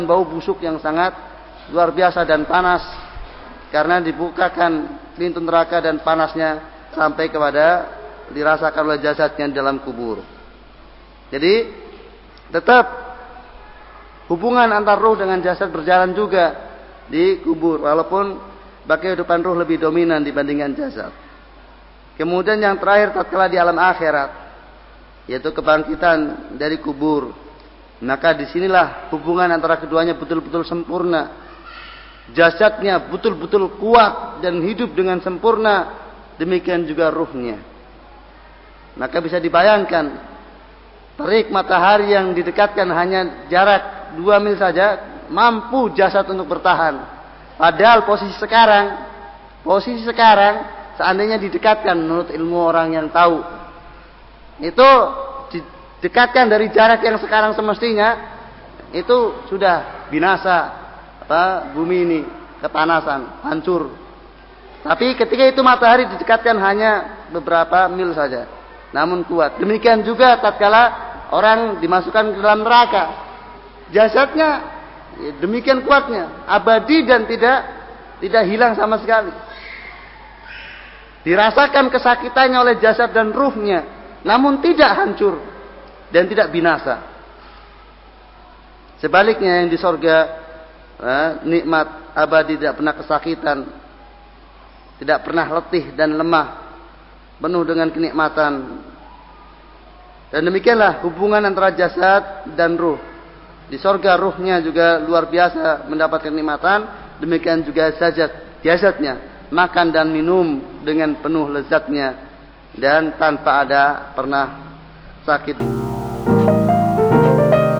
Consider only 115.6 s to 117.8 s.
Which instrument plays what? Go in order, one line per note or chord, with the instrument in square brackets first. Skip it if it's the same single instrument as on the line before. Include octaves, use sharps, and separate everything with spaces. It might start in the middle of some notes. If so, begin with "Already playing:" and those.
Already playing: [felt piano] C2 A#2 G3
[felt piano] A1 A2 G3 [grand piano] A#4
[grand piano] D#5
F5
A4
[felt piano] C3 D#3 A3 [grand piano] A#4
[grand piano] C5
D5
D#5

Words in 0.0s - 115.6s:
bau busuk yang sangat luar biasa dan panas karena dibukakan pintu neraka dan panasnya sampai kepada dirasakan oleh jasadnya dalam kubur. Jadi tetap hubungan antar ruh dengan jasad berjalan juga di kubur walaupun bagi kehidupan ruh lebih dominan dibandingkan jasad. Kemudian yang terakhir tatkala di alam akhirat yaitu kebangkitan dari kubur. Maka di sinilah hubungan antara keduanya betul-betul sempurna. Jasadnya betul-betul kuat dan hidup dengan sempurna. Demikian juga ruhnya. Maka bisa dibayangkan terik matahari yang didekatkan hanya jarak 2 mil saja mampu jasad untuk bertahan. Padahal posisi sekarang, posisi sekarang seandainya didekatkan menurut ilmu orang yang tahu itu didekatkan dari jarak yang sekarang semestinya itu sudah binasa apa bumi ini kepanasan hancur tapi ketika itu matahari didekatkan hanya beberapa mil saja namun kuat demikian juga tatkala orang dimasukkan ke dalam neraka. Jasadnya demikian kuatnya, abadi dan tidak tidak hilang sama sekali. Dirasakan kesakitannya oleh jasad dan ruhnya, namun tidak hancur dan tidak binasa. Sebaliknya yang di sorga eh, nikmat abadi tidak pernah kesakitan, tidak pernah letih dan lemah, penuh dengan kenikmatan, dan demikianlah hubungan antara jasad dan ruh. Di sorga ruhnya juga luar biasa mendapatkan nikmatan. Demikian juga jasad, jasadnya. Makan dan minum dengan penuh lezatnya. Dan tanpa ada pernah sakit